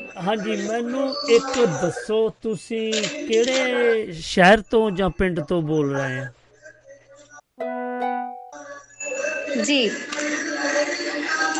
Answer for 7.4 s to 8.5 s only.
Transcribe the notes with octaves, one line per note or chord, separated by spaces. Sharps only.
B3 B4 E5
B4 F#5 G5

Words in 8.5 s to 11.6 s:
ਜੀ।